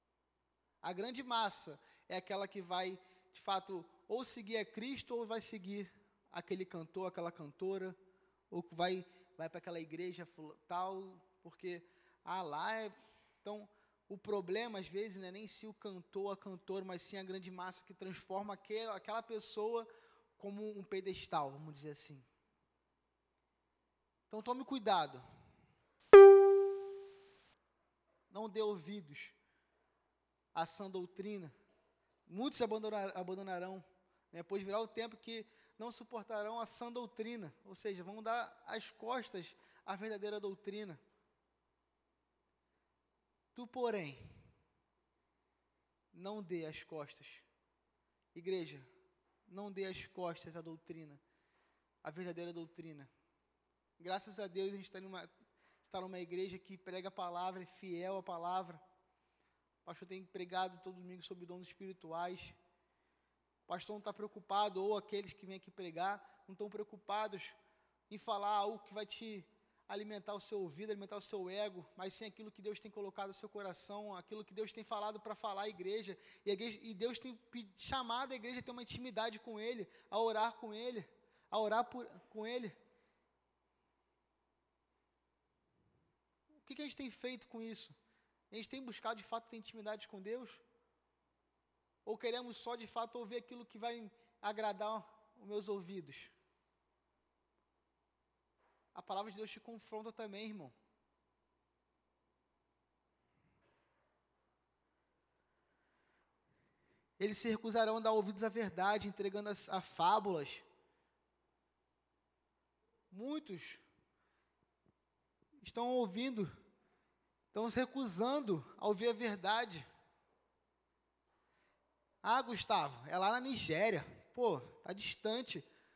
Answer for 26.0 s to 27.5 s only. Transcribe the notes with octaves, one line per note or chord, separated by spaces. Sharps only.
G4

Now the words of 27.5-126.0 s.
Não dê ouvidos à sã doutrina. Muitos abandonar, abandonarão. Né? Pois virá o tempo que não suportarão a sã doutrina. Ou seja, vão dar as costas à verdadeira doutrina. Tu, porém, não dê as costas. Igreja, não dê as costas à doutrina, à verdadeira doutrina. Graças a Deus a gente está numa, está numa igreja que prega a palavra, é fiel à palavra. O pastor tem pregado todo domingo sobre dons espirituais. O pastor não está preocupado, ou aqueles que vêm aqui pregar, não estão preocupados em falar algo que vai te alimentar o seu ouvido, alimentar o seu ego, mas sim aquilo que Deus tem colocado no seu coração, aquilo que Deus tem falado para falar à igreja. E, igreja, e Deus tem chamado a igreja a ter uma intimidade com Ele, a orar com Ele, a orar por, com Ele. Que, que a gente tem feito com isso? A gente tem buscado de fato ter intimidade com Deus? Ou queremos só de fato ouvir aquilo que vai agradar os meus ouvidos? A palavra de Deus te confronta também, irmão. Eles se recusarão a dar ouvidos à verdade, entregando as, a fábulas. Muitos estão ouvindo, estão se recusando a ouvir a verdade. Ah, Gustavo, é lá na Nigéria. Pô, tá distante.